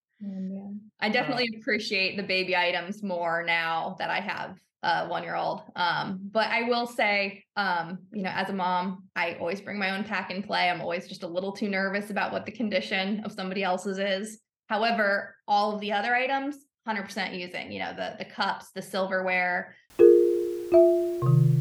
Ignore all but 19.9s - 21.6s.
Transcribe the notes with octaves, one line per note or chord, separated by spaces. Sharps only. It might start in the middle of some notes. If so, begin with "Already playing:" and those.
F4 G#4 A#4
F4 E5
C3 D#3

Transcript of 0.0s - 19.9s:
Oh, I definitely uh, appreciate the baby items more now that I have a one year old. Um, but I will say, um, you know, as a mom, I always bring my own pack and play. I'm always just a little too nervous about what the condition of somebody else's is. However, all of the other items, 100% using, you know, the the cups, the silverware,